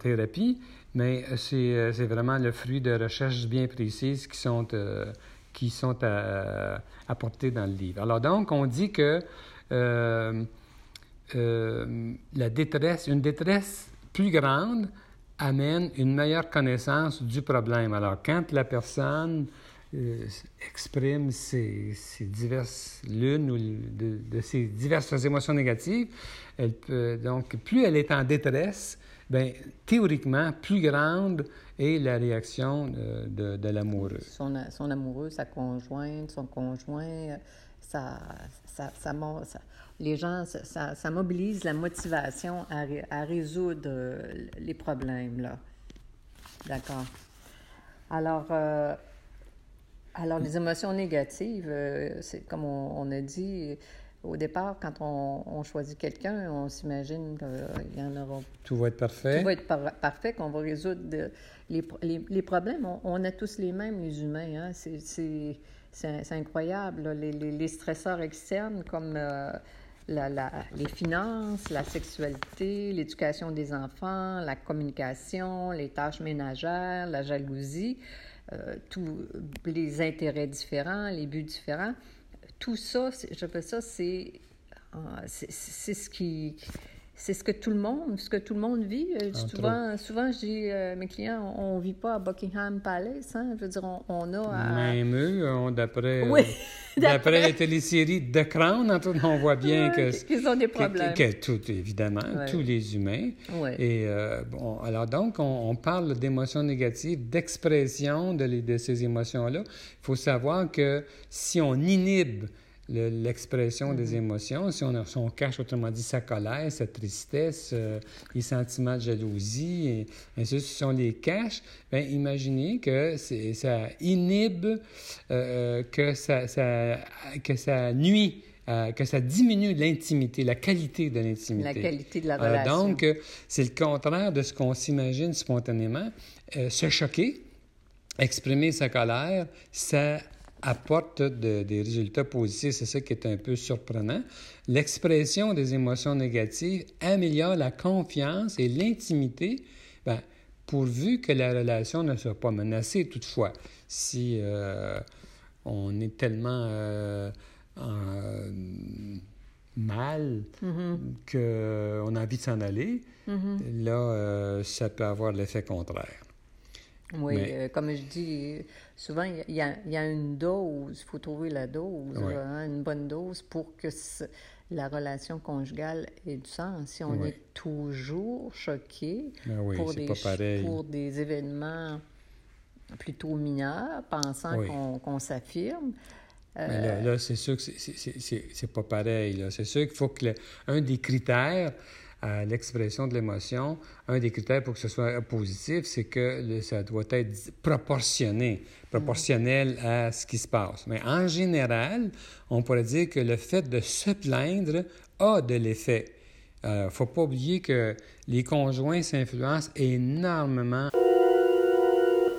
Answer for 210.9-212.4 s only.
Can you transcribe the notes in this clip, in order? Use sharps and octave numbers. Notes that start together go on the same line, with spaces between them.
F4 F#4 A#4 B4 F5 F#5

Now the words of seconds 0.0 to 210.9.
thérapie, mais c'est vraiment le fruit de recherches bien précises qui sont qui sont apportés dans le livre. Alors donc, on dit que euh, euh, la détresse, une détresse plus grande amène une meilleure connaissance du problème. Alors, quand la personne euh, exprime ses, diverses l'une ou de, de, ses diverses émotions négatives, elle peut, donc plus elle est en détresse, bien, théoriquement, plus grande est la réaction de, de, l'amoureux. Son, amoureux, sa conjointe, son conjoint, ça, ça, ça, les gens, ça, ça, mobilise la motivation à, résoudre les problèmes, là. D'accord? Alors, euh, alors, les émotions négatives, euh, c'est comme on, a dit, au départ, quand on, choisit quelqu'un, on s'imagine qu'il y en aura. Tout va être parfait. Tout va être parfait, qu'on va résoudre les, les, problèmes. On, a tous les mêmes, les humains. Hein? C'est incroyable. Les, les, stresseurs externes comme euh, la, la, les finances, la sexualité, l'éducation des enfants, la communication, les tâches ménagères, la jalousie, euh, tous les intérêts différents, les buts différents. Tout ça, je fais ça, c'est, euh, c'est ce qui c'est ce que tout le monde, ce que tout le monde vit. Euh, souvent, souvent, je dis à mes clients, on ne vit pas à Buckingham Palace. Hein? Je veux dire, on, a... À... Même eux, d'après, oui, d'après les téléséries The Crown, on voit bien que... Qu'ils ont des problèmes. Que, tout, évidemment, tous les humains. Et euh, bon, alors donc, on, parle d'émotions négatives, d'expression de, de ces émotions-là. Il faut savoir que si on inhibe l'expression des mm-hmm. émotions. Si on, cache, autrement dit, sa colère, sa tristesse, euh, les sentiments de jalousie, et, ainsi si on les cache, bien, imaginez que ça inhibe, euh, euh, que, ça, que ça nuit que ça diminue l'intimité, la qualité de l'intimité. La qualité de la relation. donc, c'est le contraire de ce qu'on s'imagine spontanément. se choquer, exprimer sa colère, ça apporte des résultats positifs. C'est ça qui est un peu surprenant. L'expression des émotions négatives améliore la confiance et l'intimité, ben, pourvu que la relation ne soit pas menacée toutefois. Si euh, on est tellement euh, mal mm-hmm. qu'on a envie de s'en aller, mm-hmm. là, euh, ça peut avoir l'effet contraire. Oui, euh, comme je dis, souvent, il y, a, une dose, il faut trouver la dose, hein, une bonne dose pour que la relation conjugale ait du sens. Si on est toujours choqué ben pour, des, pour des événements plutôt mineurs, pensant qu'on s'affirme, Mais là, là c'est sûr que c'est pas pareil. C'est sûr qu'il faut que un des critères à l'expression de l'émotion, un des critères pour que ce soit positif, c'est que ça doit être proportionné, proportionnel à ce qui se passe. Mais en général, on pourrait dire que le fait de se plaindre a de l'effet. Il euh, ne faut pas oublier que les conjoints s'influencent énormément